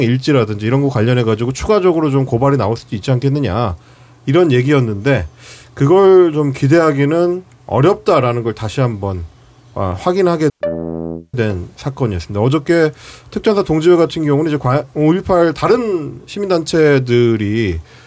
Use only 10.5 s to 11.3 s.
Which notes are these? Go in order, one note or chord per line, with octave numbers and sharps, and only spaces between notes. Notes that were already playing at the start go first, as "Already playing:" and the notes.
E2 D5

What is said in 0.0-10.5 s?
일지라든지 이런 거 관련해 가지고 추가적으로 좀 고발이 나올 수도 있지 않겠느냐 이런 얘기였는데 그걸 좀 기대하기는 어렵다라는 걸 다시 한번 아, 확인하게